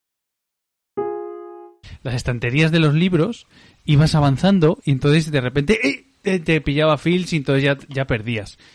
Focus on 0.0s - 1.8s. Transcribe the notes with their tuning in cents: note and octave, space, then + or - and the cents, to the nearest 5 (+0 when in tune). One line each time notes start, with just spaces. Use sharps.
F4 +0 G#4 -10